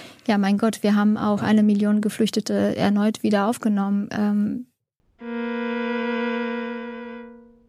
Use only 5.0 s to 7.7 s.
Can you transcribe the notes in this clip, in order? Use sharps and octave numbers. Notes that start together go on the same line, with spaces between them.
A#3 B4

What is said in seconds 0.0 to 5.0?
Ja, mein Gott, wir haben auch eine Million Geflüchtete erneut wieder aufgenommen. Ähm,